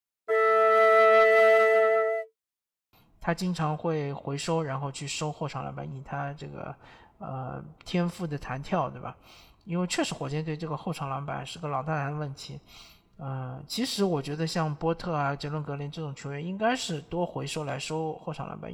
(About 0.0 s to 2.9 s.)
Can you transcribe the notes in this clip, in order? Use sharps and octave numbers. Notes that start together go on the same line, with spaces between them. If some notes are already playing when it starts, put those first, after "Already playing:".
A4 E5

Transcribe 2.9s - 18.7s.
他经常会回收然后去收后场篮板，以他这个呃天赋的弹跳，对吧？因为确实，火箭队这个后场篮板是个老大难的问题。呃，其实我觉得像波特啊、杰伦格林这种球员，应该是多回收来收后场篮板。